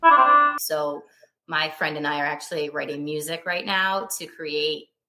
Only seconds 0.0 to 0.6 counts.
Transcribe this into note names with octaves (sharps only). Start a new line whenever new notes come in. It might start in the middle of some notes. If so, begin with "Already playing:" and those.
E4
D4
C4
D4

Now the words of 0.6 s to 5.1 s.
So my friend and I are actually writing music right now to create